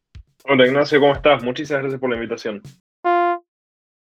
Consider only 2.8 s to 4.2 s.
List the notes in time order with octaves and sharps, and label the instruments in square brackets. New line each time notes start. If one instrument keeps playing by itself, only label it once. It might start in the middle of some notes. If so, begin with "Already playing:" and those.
[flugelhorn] F4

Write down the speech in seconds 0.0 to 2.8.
Hola Ignacio, ¿cómo estás? Muchísimas gracias por la invitación.